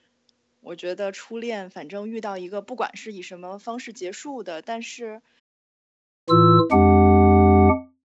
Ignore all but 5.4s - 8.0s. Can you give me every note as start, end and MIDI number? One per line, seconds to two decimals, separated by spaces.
6.29 6.59 45
6.29 6.59 52
6.29 6.59 65
6.29 6.59 88
6.72 7.69 41
6.72 7.69 56
6.72 7.69 62
6.72 7.69 67
6.72 7.69 78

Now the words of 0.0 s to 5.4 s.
我觉得初恋，反正遇到一个不管是以什么方式结束的，但是